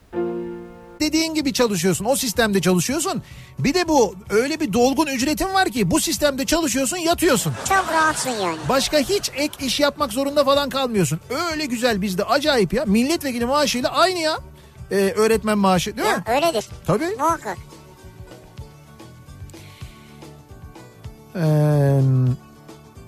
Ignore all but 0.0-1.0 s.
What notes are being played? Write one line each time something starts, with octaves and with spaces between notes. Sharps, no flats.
F3 A#3 F4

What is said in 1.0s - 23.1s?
dediğin gibi çalışıyorsun. O sistemde çalışıyorsun. Bir de bu öyle bir dolgun ücretin var ki bu sistemde çalışıyorsun yatıyorsun. Çok rahatsın yani. Başka hiç ek iş yapmak zorunda falan kalmıyorsun. Öyle güzel bizde acayip ya. Milletvekili maaşıyla aynı ya. Ee, öğretmen maaşı değil mi? Ya öyledir. Tabii. Muhakkak. Ee,